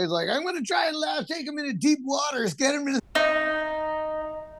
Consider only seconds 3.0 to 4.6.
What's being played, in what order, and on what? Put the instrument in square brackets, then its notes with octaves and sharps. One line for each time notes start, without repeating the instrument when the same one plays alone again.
[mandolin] D#4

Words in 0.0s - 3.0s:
He's Like I'm gonna try and laugh, take him into deep waters, get him into